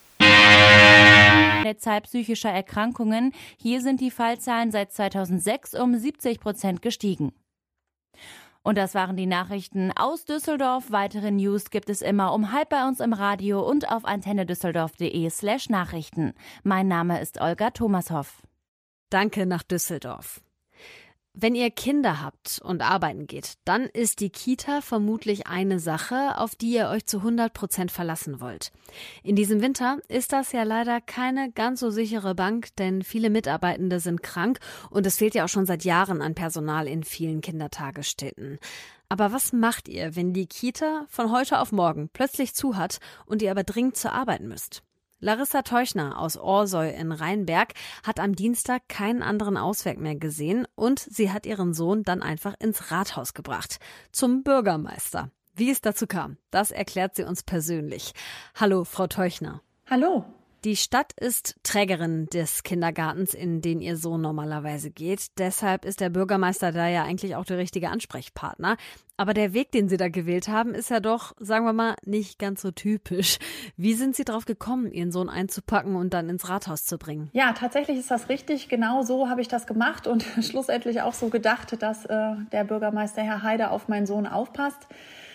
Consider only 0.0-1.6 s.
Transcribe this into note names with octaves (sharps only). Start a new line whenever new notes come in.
D#4 C5